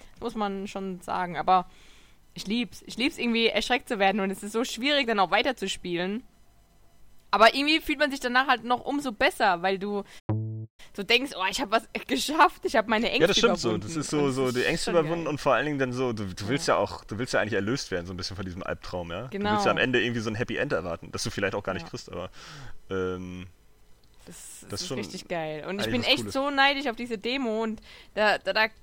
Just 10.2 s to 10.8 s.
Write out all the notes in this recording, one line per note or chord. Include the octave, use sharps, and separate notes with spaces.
A2